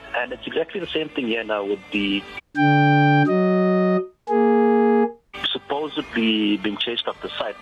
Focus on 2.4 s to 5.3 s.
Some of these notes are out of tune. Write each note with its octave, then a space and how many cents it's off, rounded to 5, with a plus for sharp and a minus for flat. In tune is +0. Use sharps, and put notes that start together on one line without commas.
D3 -15 G5 +5
F#3 +0 D#5 +0
A#3 +0 G#4 +0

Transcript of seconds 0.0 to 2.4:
And it's exactly the same thing here now with the